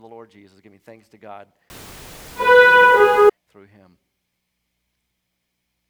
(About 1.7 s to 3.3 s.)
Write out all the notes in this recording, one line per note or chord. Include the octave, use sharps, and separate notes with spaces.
B4
G#4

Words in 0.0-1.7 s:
of the Lord Jesus, giving thanks to God